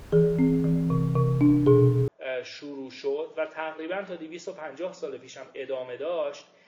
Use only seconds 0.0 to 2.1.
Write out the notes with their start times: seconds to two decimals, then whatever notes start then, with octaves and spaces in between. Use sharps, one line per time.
0.12 E3 G#4
0.39 C4
0.64 E3
0.90 C3
1.15 C3
1.41 D4
1.66 B2 G#4